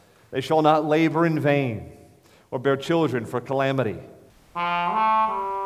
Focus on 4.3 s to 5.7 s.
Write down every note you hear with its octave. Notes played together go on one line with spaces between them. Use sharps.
F3
A3
G3